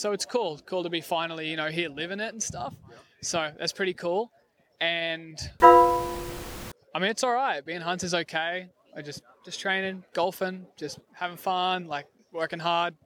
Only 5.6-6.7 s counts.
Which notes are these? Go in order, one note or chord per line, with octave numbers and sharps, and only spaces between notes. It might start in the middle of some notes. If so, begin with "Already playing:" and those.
F4 B4 D5 F5 B5 E6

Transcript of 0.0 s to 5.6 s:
So it's cool, cool to be finally you know here living it and stuff. So that's pretty cool. And